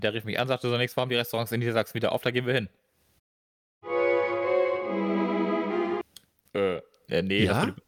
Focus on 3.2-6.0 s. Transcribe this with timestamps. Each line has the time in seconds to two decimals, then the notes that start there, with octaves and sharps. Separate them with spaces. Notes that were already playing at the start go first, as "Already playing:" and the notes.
3.86 F4 G#4 B4 C#5
4.43 F#4 C5 C#5
4.86 G3 G#3 B3 E4 G#4
5.68 F4 G4 G#4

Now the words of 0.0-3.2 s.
Der rief mich an, sagte so, nächstes Mal haben die Restaurants in Niedersachsen wieder auf, da gehen wir hin.